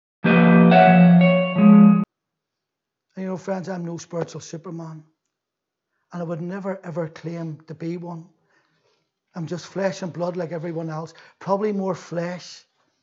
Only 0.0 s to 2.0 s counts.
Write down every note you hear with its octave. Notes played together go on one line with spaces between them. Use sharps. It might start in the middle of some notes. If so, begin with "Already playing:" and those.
F3 A#3 G4 B4 D#5
C#5 E5 F#5
F3
C#5
F3 G#3